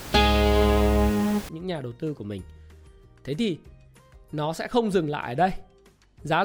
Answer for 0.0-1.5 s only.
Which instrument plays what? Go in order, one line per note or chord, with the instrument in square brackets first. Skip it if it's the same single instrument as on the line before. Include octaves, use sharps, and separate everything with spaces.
[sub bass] C2 [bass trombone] G#2 [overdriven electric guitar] G#3 [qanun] G#4 G#5